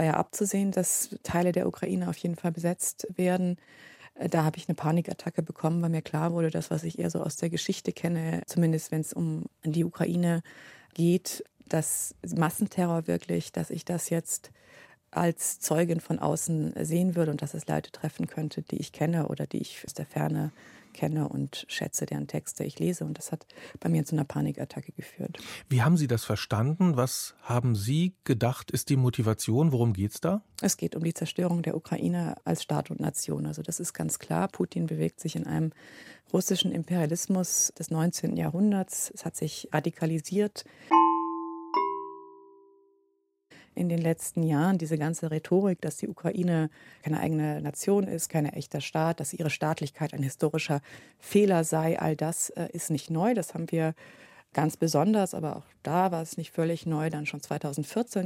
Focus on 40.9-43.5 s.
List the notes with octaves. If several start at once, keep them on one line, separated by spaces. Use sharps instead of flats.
E4 G5 A5 C6
G4 B5